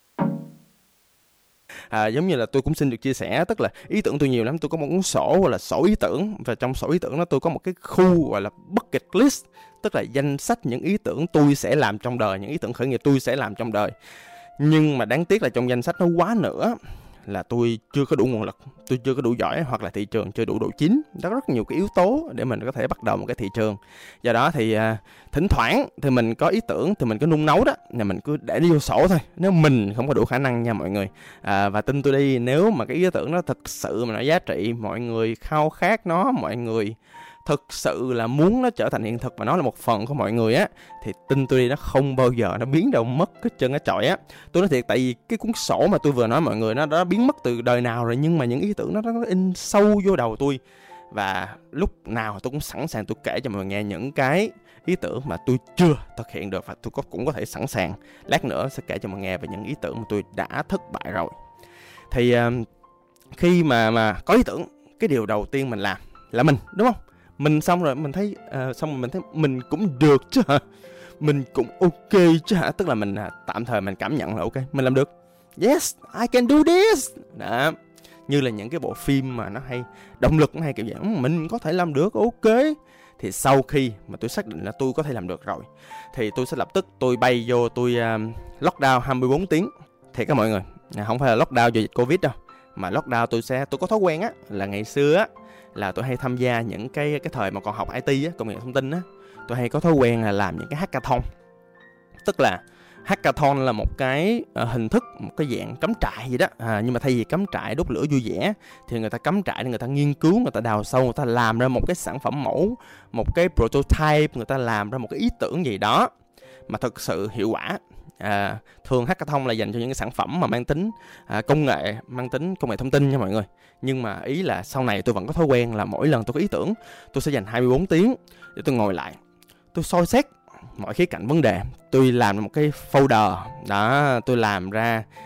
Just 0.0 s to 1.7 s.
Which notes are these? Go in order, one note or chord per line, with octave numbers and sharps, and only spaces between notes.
D#3 F#3 A3 A#3 C#4 D#4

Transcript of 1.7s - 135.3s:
À, giống như là tôi cũng xin được chia sẻ tức là ý tưởng tôi nhiều lắm tôi có một cuốn sổ gọi là sổ ý tưởng và trong sổ ý tưởng đó tôi có một cái khu gọi là bucket list tức là danh sách những ý tưởng tôi sẽ làm trong đời những ý tưởng khởi nghiệp tôi sẽ làm trong đời. Nhưng mà đáng tiếc là trong danh sách nó quá nữa là tôi chưa có đủ nguồn lực tôi chưa có đủ giỏi hoặc là thị trường chưa đủ độ chín. Đó rất nhiều cái yếu tố để mình có thể bắt đầu một cái thị trường. Do đó thì à, thỉnh thoảng thì mình có ý tưởng thì mình cứ nung nấu đó là mình cứ để đi vô sổ thôi nếu mình không có đủ khả năng nha mọi người. À, và tin tôi đi nếu mà cái ý tưởng nó thực sự mà nó giá trị mọi người khao khát nó mọi người thực sự là muốn nó trở thành hiện thực và nó là một phần của mọi người á thì tin tôi đi nó không bao giờ nó biến đâu mất cái chân cái chọi á. Tôi nói thiệt tại vì cái cuốn sổ mà tôi vừa nói mọi người nó đã biến mất từ đời nào rồi nhưng mà những ý tưởng nó nó in sâu vô đầu tôi. Và lúc nào tôi cũng sẵn sàng tôi kể cho mọi người nghe những cái ý tưởng mà tôi chưa thực hiện được và tôi có cũng có thể sẵn sàng. Lát nữa sẽ kể cho mọi người nghe về những ý tưởng mà tôi đã thất bại rồi. Thì uh, khi mà mà có ý tưởng cái điều đầu tiên mình làm là mình đúng không? Mình xong rồi mình thấy uh, xong rồi mình thấy mình cũng được chứ hả? Mình cũng ok chứ hả? Tức là mình uh, tạm thời mình cảm nhận là ok mình làm được. Yes I can do this! Đó như là những cái bộ phim mà nó hay động lực nó hay kiểu dạng ừ, mình có thể làm được ok. Thì sau khi mà tôi xác định là tôi có thể làm được rồi thì tôi sẽ lập tức tôi bay vô tôi um, lockdown 24 tiếng. Thì các mọi người à, không phải là lockdown do dịch covid đâu mà lockdown tôi sẽ tôi có thói quen á là ngày xưa á là tôi hay tham gia những cái cái thời mà còn học IT á công nghệ thông tin á. Tôi hay có thói quen là làm những cái hackathon. Tức là hackathon là một cái uh, hình thức một cái dạng cắm trại gì đó. À, nhưng mà thay vì cắm trại đốt lửa vui vẻ thì người ta cắm trại để người ta nghiên cứu người ta đào sâu người ta làm ra một cái sản phẩm mẫu một cái prototype người ta làm ra một cái ý tưởng gì đó mà thực sự hiệu quả. À, thường hackathon là dành cho những cái sản phẩm mà mang tính à, công nghệ mang tính công nghệ thông tin nha mọi người. Nhưng mà ý là sau này tôi vẫn có thói quen là mỗi lần tôi có ý tưởng tôi sẽ dành 24 tiếng để tôi ngồi lại tôi soi xét mọi khía cạnh vấn đề. Tôi làm một cái folder. Đó tôi làm ra